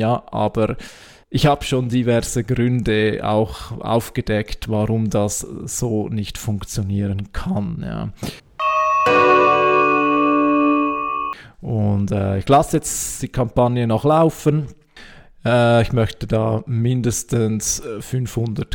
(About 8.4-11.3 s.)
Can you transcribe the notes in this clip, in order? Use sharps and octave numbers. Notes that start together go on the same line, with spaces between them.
D#5 C#6 E7
D3 F#4 B4 D6 D#7 F#7